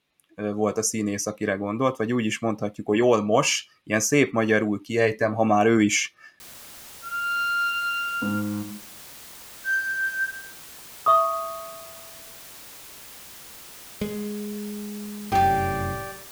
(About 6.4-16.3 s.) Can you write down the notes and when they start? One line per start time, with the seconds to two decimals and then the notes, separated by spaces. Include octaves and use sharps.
7.05 F6
8.22 G#2
9.65 G6
11.06 E5 C#6 D#6
14.01 G#3
15.32 F1 F#2 A2 G4 D5